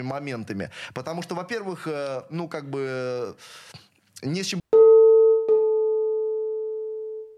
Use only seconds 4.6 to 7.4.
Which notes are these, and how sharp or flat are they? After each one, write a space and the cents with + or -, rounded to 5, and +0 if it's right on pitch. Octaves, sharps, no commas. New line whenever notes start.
A4 +20
A4 -15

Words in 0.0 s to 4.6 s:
моментами. Потому что, во-первых, э, ну, как бы... э, не с чем